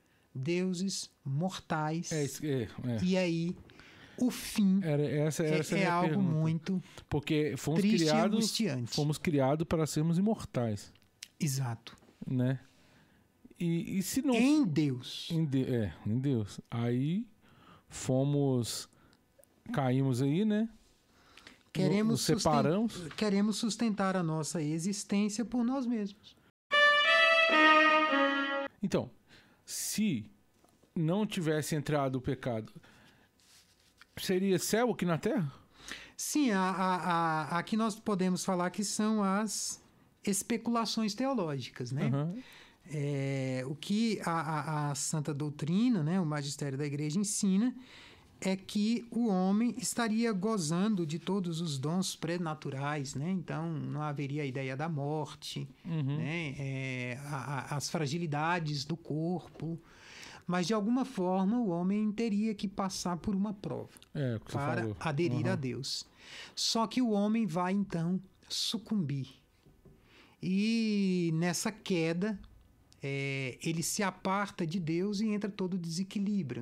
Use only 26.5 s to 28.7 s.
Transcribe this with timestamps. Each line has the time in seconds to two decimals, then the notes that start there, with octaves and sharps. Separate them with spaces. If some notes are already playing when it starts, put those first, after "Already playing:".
26.72 D5
27.06 E5
27.51 D#4
28.09 C#4